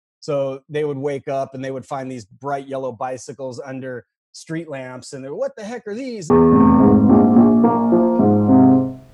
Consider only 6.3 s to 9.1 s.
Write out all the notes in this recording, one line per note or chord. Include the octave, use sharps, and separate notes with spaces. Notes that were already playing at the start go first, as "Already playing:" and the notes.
Already playing: E2
F1
G#2
A#1
A#1
A#3
F3
G#2
C3